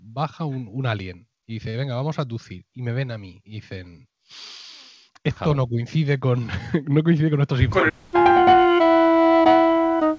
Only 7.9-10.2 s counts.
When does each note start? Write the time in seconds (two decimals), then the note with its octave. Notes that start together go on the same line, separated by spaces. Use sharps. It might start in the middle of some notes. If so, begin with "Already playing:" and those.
8.15 F4 G#5
8.26 G5
8.36 F#5
8.47 F#5
8.80 E4
9.46 E4 F#5
10.02 D#4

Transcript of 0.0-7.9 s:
Baja un, un, alien y dice, venga, vamos a tucir. Y me ven a mí y dicen, esto no coincide con no coincide con nuestros informes.